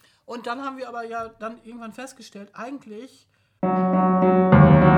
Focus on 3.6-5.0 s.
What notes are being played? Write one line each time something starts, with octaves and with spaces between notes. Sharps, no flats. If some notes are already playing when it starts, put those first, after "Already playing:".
F#3
F#3
F#3
D#2
F#3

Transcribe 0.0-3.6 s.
Und dann haben wir aber ja dann irgendwann festgestellt, eigentlich